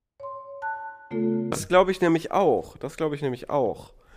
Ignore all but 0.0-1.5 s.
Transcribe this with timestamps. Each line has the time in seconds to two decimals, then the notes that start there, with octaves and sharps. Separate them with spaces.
0.20 C#5 C6
0.62 A5 F#6
1.11 C#3 A3 B3 F4 A4